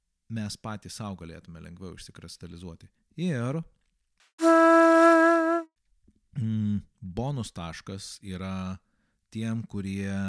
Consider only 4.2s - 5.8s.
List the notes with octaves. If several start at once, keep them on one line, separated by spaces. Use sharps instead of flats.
E4